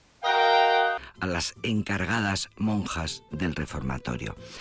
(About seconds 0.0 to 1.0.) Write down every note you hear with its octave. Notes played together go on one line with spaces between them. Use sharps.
F#4 A#4 D#5 F5 G5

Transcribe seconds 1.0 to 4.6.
a las encargadas monjas del reformatorio.